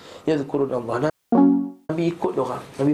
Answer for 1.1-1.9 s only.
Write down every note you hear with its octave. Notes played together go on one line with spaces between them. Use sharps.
F#3 A#3 C#4